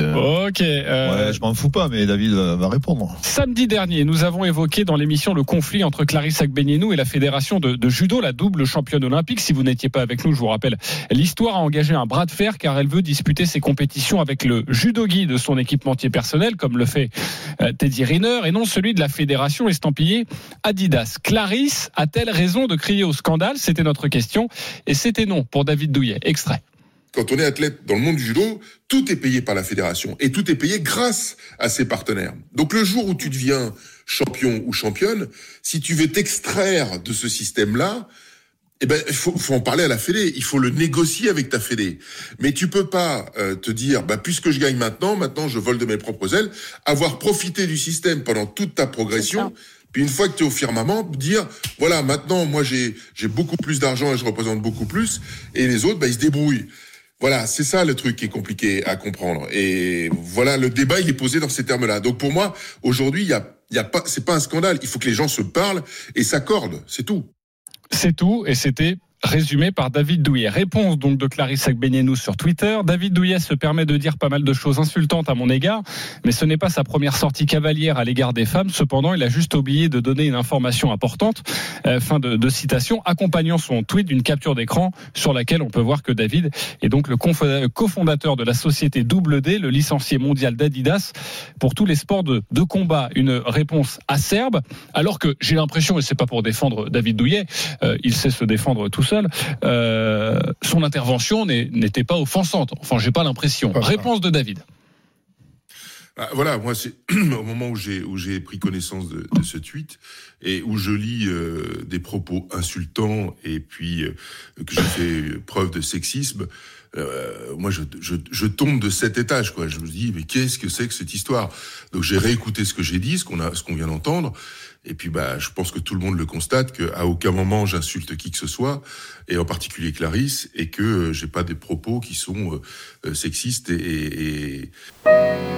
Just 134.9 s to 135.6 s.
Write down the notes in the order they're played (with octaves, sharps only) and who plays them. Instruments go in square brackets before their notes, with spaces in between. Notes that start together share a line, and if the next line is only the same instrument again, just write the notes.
[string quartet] F2 C#3 F#3 B3 [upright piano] D#5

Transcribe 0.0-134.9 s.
euh, Ok. euh, Ouais, je m'en fous pas, mais David euh, va répondre. Samedi dernier, nous avons évoqué dans l'émission le conflit entre Clarissa Benienou et la fédération de, de judo, la double championne olympique. Si vous n'étiez pas avec nous, je vous rappelle, l'histoire a engagé un bras de fer car elle veut disputer ses compétitions avec le judogi de son équipementier personnel, comme le fait euh, Teddy Riner, et non celui de la fédération estampillée Adidas. Clarisse a-t-elle raison de crier au scandale C'était notre question, et c'était non pour David Douillet. Extrait. Quand on est athlète dans le monde du judo, tout est payé par la fédération et tout est payé grâce à ses partenaires. Donc le jour où tu deviens champion ou championne, si tu veux t'extraire de ce système-là, eh ben, il faut, faut en parler à la fédé. Il faut le négocier avec ta fédé. Mais tu peux pas euh, te dire, bah, puisque je gagne maintenant, maintenant je vole de mes propres ailes, avoir profité du système pendant toute ta progression. Une fois que tu es au firmament, dire, voilà, maintenant moi j'ai j'ai beaucoup plus d'argent et je représente beaucoup plus, et les autres, bah, ils se débrouillent. Voilà, c'est ça le truc qui est compliqué à comprendre. Et voilà, le débat il est posé dans ces termes-là. Donc pour moi, aujourd'hui, il y a, il y a pas, c'est pas un scandale. Il faut que les gens se parlent et s'accordent. C'est tout. C'est tout, et c'était résumé par David Douillet. Réponse donc de Clarisse Agbenienou sur Twitter. David Douillet se permet de dire pas mal de choses insultantes à mon égard, mais ce n'est pas sa première sortie cavalière à l'égard des femmes. Cependant, il a juste oublié de donner une information importante, euh, fin de, citation, accompagnant son tweet d'une capture d'écran sur laquelle on peut voir que David est donc le cofondateur de la société Double D, le licencié mondial d'Adidas pour tous les sports de, de combat. Une réponse acerbe, alors que j'ai l'impression, et c'est pas pour défendre David Douillet, euh, il sait se défendre tout seul, euh, son intervention n'était pas offensante. Enfin, j'ai pas l'impression. Réponse de David. Ah, voilà, moi c'est au moment où j'ai où j'ai pris connaissance de, de ce tweet et où je lis euh, des propos insultants et puis euh, que je fais preuve de sexisme. euh, moi, je, je, je tombe de cet étage, quoi. Je me dis, mais qu'est-ce que c'est que cette histoire? Donc, j'ai réécouté ce que j'ai dit, ce qu'on a, ce qu'on vient d'entendre, et puis, bah, je pense que tout le monde le constate qu'à aucun moment j'insulte qui que ce soit, et en particulier Clarisse, et que euh, j'ai pas des propos qui sont euh, euh, sexistes et